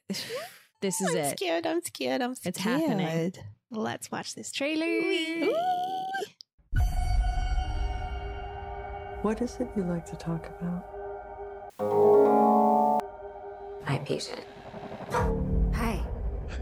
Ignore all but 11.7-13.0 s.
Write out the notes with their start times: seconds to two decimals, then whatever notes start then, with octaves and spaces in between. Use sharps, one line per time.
11.79 G#2
11.91 D#3
12.02 A3
12.14 C#4
12.25 D3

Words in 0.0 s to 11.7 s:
This is it. I'm it. scared. I'm scared. I'm scared. It's happening. Let's watch this trailer. What is it you like to talk about?